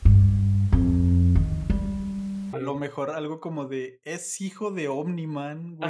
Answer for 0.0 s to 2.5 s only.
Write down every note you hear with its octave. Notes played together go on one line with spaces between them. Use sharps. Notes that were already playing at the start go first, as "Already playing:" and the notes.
G2
F2
D#3
G3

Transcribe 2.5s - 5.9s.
A lo mejor algo como de. Es hijo de Omniman, güey.